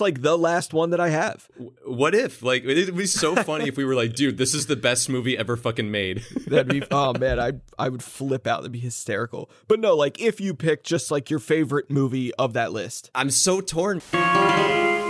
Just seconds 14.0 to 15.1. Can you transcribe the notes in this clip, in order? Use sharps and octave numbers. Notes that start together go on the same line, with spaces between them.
F3 C#5
G3
F4
G3
G#3
F4